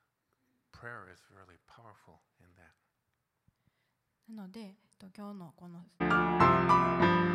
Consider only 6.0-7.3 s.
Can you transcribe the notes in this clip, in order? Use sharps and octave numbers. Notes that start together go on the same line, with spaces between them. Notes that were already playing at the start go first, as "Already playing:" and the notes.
Already playing: D2 D3 F3
D6 F6
C2 C3 F3 C6 E6
B5 D6
G2 F3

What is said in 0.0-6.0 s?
prayer is really powerful in that. なので、今日のこの